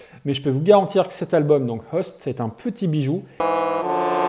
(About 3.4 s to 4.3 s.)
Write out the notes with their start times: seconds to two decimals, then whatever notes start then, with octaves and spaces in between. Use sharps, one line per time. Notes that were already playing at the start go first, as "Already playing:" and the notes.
Already playing: G#2 E3
3.79 F#2 D3 F3